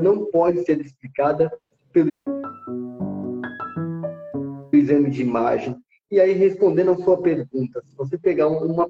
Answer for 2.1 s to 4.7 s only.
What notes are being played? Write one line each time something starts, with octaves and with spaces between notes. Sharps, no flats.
C#4
E6
B2
G1
B2
G#6
E6
E3
D5
C#3